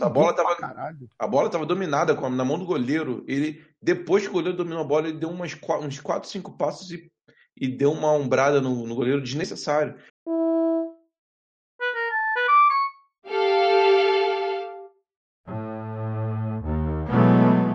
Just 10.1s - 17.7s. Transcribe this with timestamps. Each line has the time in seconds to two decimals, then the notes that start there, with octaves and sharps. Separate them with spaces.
10.27 E4
11.81 B4
11.95 A#4
12.11 A5
12.36 B4
12.48 D6
12.70 C#6
13.28 G4 A4 F5 A5
15.47 A2
16.63 D#2
17.11 B2 E3 F#3 G#3 A3 B3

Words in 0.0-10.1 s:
A bola, tava, a bola tava dominada na mão do goleiro. Ele, depois que o goleiro dominou a bola, ele deu umas, uns 4, 5 passos e, e deu uma ombrada no, no goleiro desnecessário.